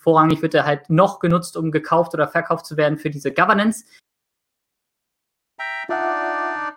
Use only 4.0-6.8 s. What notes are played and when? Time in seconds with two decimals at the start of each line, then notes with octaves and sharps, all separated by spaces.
5.59 E5 G5 A#5
5.89 D4 D#4 F4 D5 E5 F#5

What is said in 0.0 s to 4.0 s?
Vorrangig wird er halt noch genutzt, um gekauft oder verkauft zu werden für diese Governance,